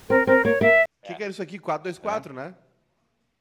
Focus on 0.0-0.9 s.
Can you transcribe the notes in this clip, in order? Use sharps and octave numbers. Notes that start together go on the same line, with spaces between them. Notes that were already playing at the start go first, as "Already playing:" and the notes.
C4 A#4
C4 A#4
A#3 C#5
A#3 E5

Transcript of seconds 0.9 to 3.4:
O que, que era isso aqui? 4-2-4, né?